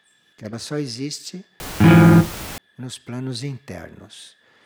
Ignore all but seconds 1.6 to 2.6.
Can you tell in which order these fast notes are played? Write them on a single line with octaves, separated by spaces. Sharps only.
G#2 E3 F3